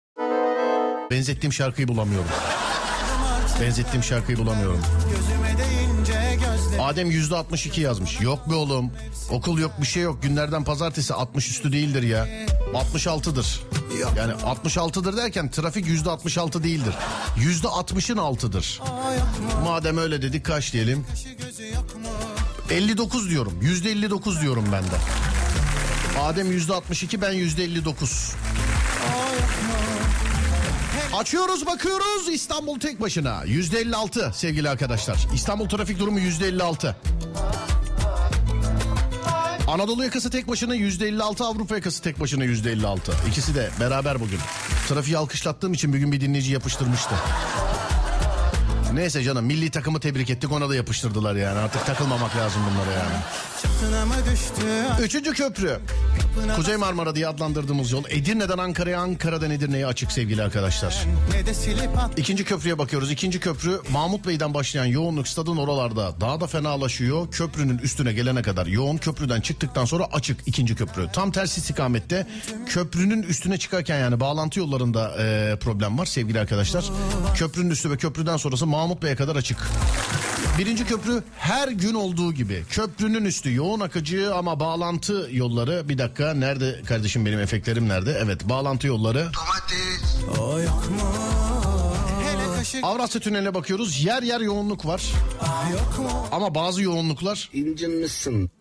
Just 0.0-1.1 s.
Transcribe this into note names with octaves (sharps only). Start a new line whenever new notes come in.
B3 D#4 A4 B4
A4 C5
B4 D#5
B3 D#4 A4 C5 E5
D#4 A4